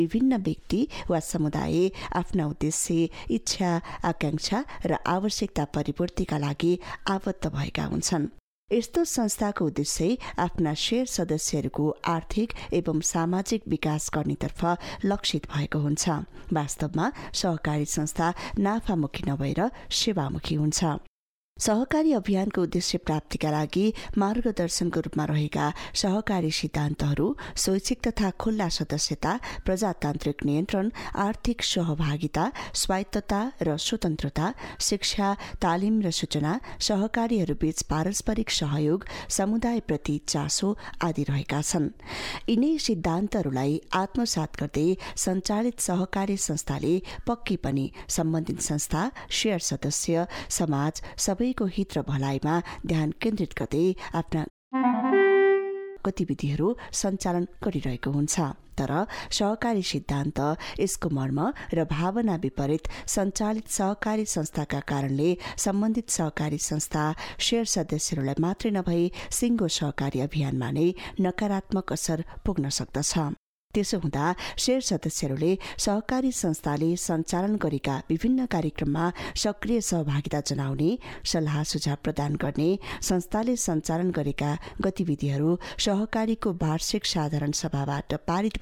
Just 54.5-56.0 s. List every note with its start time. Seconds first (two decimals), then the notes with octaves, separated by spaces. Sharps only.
54.74 C4
54.83 B3
54.93 A3
55.02 C4
55.12 G4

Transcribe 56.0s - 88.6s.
गतिविधिहरू सञ्चालन गरिरहेको हुन्छ। तर सहकारी सिद्धान्त यसको मर्म र भावना विपरीत सञ्चालित सहकारी संस्थाका कारणले सम्बन्धित सहकारी संस्था शेयर सदस्यहरूलाई मात्रै नभई सिङ्गो सहकारी अभियानमा नै नकारात्मक असर पुग्न सक्दछ। त्यसो हुँदा शेयर सदस्यहरूले सहकारी संस्थाले सञ्चालन गरेका विभिन्न कार्यक्रममा सक्रिय सहभागिता जनाउने सल्लाह सुझाव प्रदान गर्ने संस्थाले सञ्चालन गरेका गतिविधिहरू सहकारीको वार्षिक साधारण सभाबाट पारित